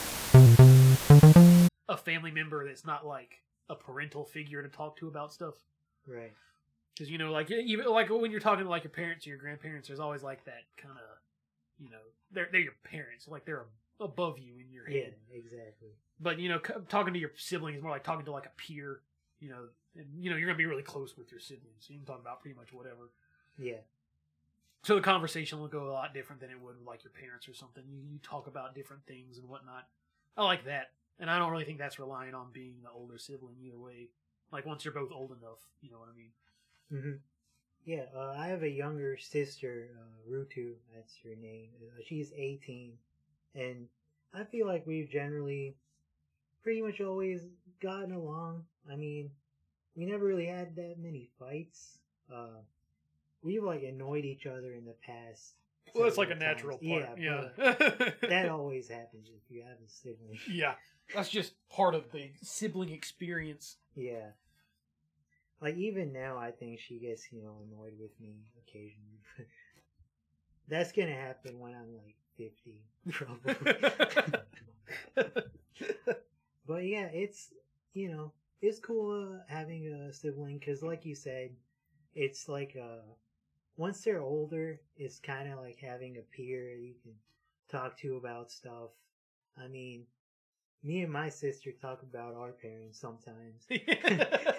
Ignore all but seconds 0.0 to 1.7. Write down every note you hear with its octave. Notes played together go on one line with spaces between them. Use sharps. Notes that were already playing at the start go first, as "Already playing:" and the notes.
C3
A#2
C3
D3
D#3
F3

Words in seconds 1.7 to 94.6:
a family member that's not like a parental figure to talk to about stuff. Right. Because you know, like even like when you're talking to like your parents or your grandparents, there's always like that kind of, you know, they're they're your parents, like they're above you in your Yeah. head. Exactly. But you know, c- talking to your sibling is more like talking to like a peer. You know, and you know you're gonna be really close with your siblings, so you can talk about pretty much whatever. Yeah. So the conversation will go a lot different than it would with like your parents or something. You, you talk about different things and whatnot. I like that, and I don't really think that's relying on being the older sibling either way. Like once you're both old enough, you know what I mean. hmm Yeah. Uh, I have a younger sister, uh, Rutu. That's her name. Uh, she's 18, and I feel like we've generally pretty much always gotten along. I mean, we never really had that many fights. Uh, we've like annoyed each other in the past. Well, it's like a natural part. Yeah. Yeah. that always happens if you have a sibling. yeah. That's just part of the sibling experience. Yeah. Like even now, I think she gets you know annoyed with me occasionally. That's gonna happen when I'm like fifty, probably. but yeah, it's you know it's cool uh, having a sibling because, like you said, it's like uh once they're older, it's kind of like having a peer you can talk to about stuff. I mean, me and my sister talk about our parents sometimes.